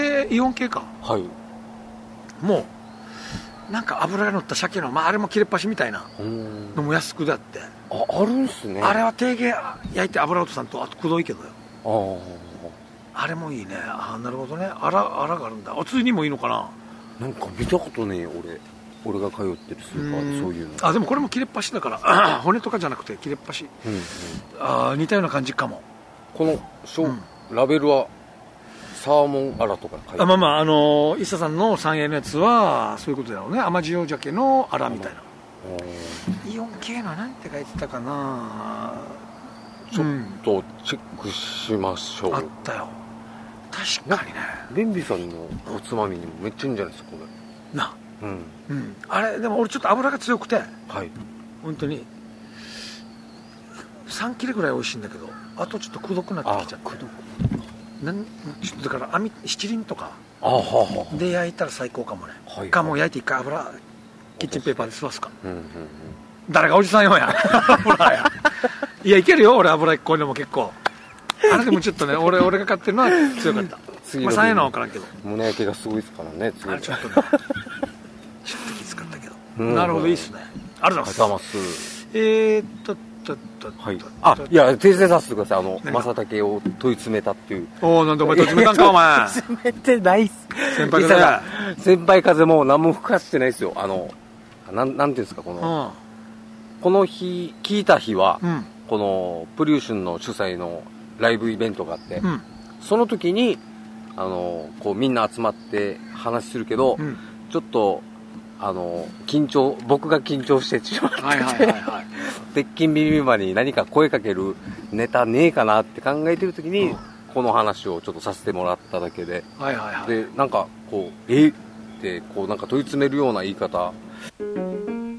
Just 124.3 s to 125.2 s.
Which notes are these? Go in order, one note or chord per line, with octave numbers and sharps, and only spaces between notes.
G#3
F#3
G#3
A#3